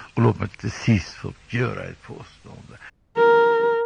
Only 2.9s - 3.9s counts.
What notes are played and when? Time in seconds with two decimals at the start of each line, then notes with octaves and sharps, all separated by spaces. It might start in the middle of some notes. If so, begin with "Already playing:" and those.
3.17 A#4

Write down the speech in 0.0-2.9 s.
Och låt mig till sist få göra ett påstående.